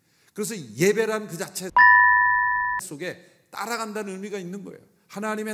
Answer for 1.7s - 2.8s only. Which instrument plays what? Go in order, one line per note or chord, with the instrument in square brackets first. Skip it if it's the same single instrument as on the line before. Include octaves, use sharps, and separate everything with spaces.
[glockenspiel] B5 A6 A#6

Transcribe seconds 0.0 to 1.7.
그래서 예배란 그 자체